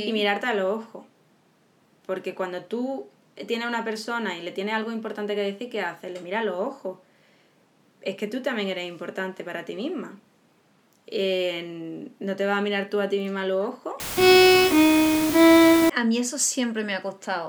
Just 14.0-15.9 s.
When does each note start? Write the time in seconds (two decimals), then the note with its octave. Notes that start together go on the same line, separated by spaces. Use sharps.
14.20 F#4
14.74 D#4
15.32 E4